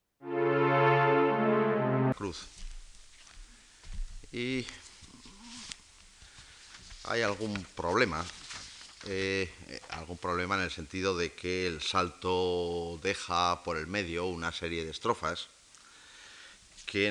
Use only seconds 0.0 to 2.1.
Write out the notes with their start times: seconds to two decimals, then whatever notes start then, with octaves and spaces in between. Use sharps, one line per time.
0.20 C#3 F4 A4
1.23 G#3 A3
1.67 C3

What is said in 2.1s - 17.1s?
Cruz. Y hay algún problema, eh, algún problema en el sentido de que el salto deja por el medio una serie de estrofas que